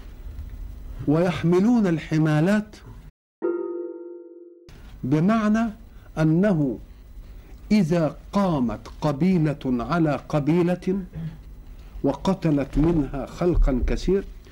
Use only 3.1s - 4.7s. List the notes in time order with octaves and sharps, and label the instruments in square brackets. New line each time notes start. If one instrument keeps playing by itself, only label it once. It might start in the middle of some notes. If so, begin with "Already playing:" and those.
[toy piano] E4 F4 G4 A4 B4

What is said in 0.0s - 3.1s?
ويحملون الحمالات